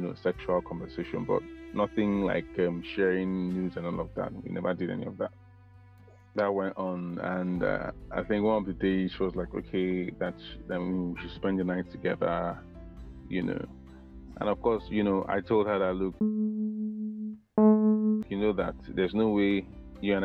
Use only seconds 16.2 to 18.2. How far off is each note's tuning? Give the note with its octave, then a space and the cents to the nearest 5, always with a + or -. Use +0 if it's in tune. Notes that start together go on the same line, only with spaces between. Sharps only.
A3 -45
A3 -40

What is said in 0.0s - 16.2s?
know, sexual conversation, but nothing like um, sharing news and all of that. We never did any of that. That went on, and uh, I think one of the days she was like, "Okay, that's then we should spend the night together," you know. And of course, you know, I told her that, look,